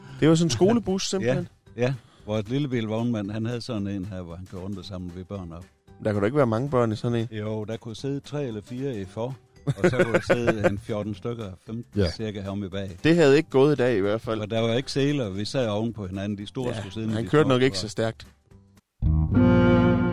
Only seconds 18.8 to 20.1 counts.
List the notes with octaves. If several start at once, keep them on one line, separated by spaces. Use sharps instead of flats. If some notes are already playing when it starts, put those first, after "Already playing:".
A1 D#2
A#1 G2 F3 B3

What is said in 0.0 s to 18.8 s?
Det var sådan en skolebus simpelthen. Ja, vores lille bil vognmand, han havde sådan en her, hvor han kørte rundt og samlede ved børn op. Der kan du ikke være mange børn i sådan en. Jo, der kunne sidde tre eller fire i for, og så kunne der sidde en 14 stykker, 15 Ja. ja. cirka herom i bag. Det havde ikke gået i dag i hvert fald. Og der var ikke seler, vi sad oven på hinanden. De store skulle sidde han kørte nok ikke så stærkt.